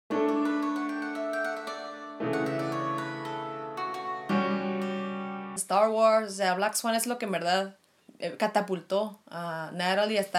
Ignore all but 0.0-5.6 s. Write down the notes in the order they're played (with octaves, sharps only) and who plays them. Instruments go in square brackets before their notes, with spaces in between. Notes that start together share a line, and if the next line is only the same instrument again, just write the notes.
[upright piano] A3 D4 A4 [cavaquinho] C#5
[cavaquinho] D5
B4
C#5
F#5
G5
F#5
E5
G5
F#5
E5
D5
[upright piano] C#3 E3 A3
[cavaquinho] F#5
E5
D5
C#5
B4
A4
F#4
F#4
[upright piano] G3 C#4 F#4 C#5 [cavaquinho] G4
[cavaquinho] G4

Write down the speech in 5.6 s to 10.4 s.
Star Wars. O sea, Black Swan es lo que en verdad eh, catapultó a Natalie hasta